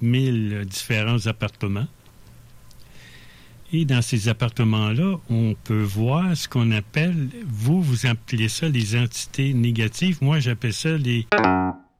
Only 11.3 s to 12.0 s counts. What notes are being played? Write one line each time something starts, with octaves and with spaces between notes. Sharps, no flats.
G#3
A2
F#2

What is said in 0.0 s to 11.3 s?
000 différents appartements. Et dans ces appartements-là, on peut voir ce qu'on appelle, vous, vous appelez ça les entités négatives. Moi, j'appelle ça les,